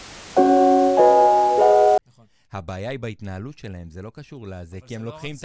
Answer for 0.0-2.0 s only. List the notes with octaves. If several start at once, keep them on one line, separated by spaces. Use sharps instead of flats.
C#4 F#4 C#5 F#5
F#4 B4 D#5 G#5
G#4 B4 D#5 F#5